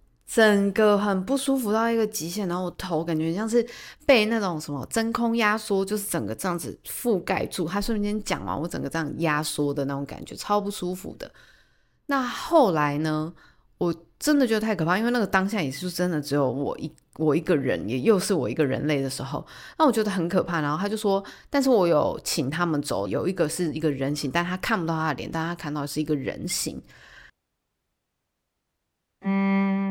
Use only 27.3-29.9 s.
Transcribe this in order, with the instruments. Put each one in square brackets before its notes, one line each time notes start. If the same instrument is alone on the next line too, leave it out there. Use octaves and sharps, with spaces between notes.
[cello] G3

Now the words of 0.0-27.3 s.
整个很不舒服到一个极限，然后我头感觉像是被那种什么真空压缩，就是整个这样子覆盖住。他瞬间讲完，我整个这样压缩的那种感觉，超不舒服的。那后来呢？我真的觉得太可怕，因为那个当下也是真的只有我一我一个人，也又是我一个人类的时候，那我觉得很可怕。然后他就说，但是我有请他们走，有一个是一个人形，但他看不到他的脸，但他看到的是一个人形。